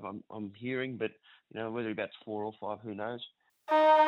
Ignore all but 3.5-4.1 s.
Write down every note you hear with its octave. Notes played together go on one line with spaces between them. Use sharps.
D#4